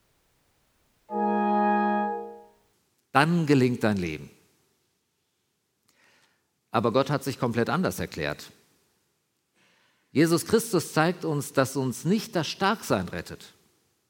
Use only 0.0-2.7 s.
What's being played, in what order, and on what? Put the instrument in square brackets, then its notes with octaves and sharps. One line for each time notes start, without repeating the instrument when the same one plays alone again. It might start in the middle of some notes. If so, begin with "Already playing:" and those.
[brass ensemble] G#3 F4 A#4 D#5 G#5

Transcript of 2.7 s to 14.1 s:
Dann gelingt dein Leben. Aber Gott hat sich komplett anders erklärt. Jesus Christus zeigt uns, dass uns nicht das Starksein rettet,